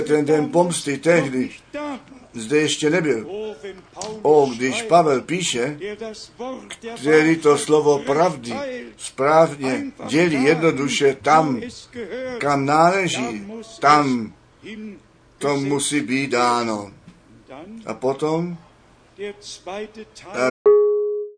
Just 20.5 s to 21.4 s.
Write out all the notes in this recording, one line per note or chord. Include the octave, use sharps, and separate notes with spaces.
G#4